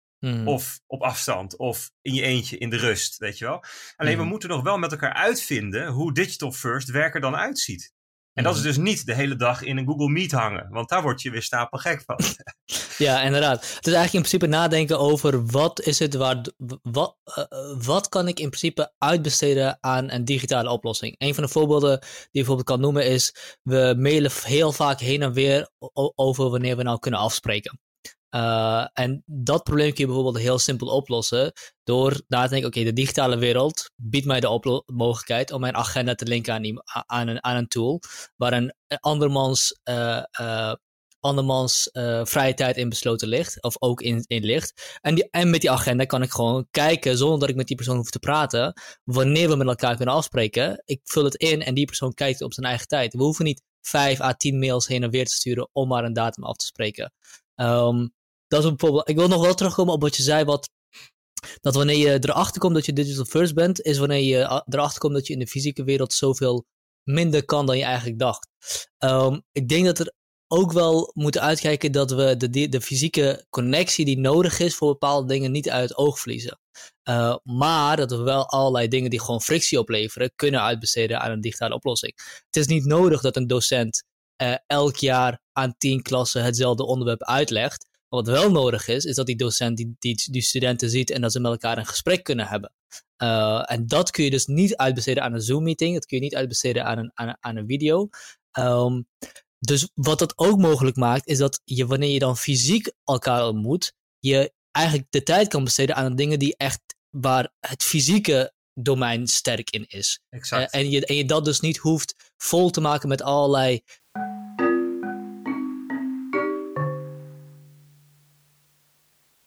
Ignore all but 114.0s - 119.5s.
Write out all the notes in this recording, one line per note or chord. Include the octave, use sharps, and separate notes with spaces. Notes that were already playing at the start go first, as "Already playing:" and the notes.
G#3
C4 F4 A#4 D5
G#3
C4 D#4
C4
D#4 G4 D5
D3